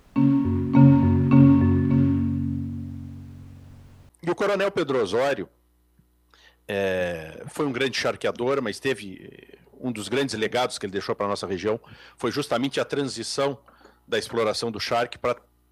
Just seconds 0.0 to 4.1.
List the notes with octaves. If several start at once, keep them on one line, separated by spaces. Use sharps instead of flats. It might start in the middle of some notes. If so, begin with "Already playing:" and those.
C#3 A#3 C#4
F#2
C#3 A#3 C#4
F#2
C#3 A#3 C#4
F#2
C#3 A#3 C#4